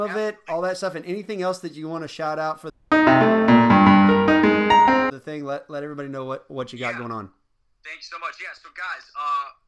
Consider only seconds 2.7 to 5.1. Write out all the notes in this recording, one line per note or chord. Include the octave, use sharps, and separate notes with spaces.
D#4
C3
A3
A#2
G2
G2
A#4
D#4
G#3
A#5
C4